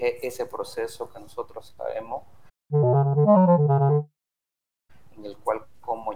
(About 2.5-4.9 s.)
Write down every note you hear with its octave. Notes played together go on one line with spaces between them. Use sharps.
D3
B2
C#3
C#3
D3
G#3
F#3
F3
D3
C#3
C#3
D3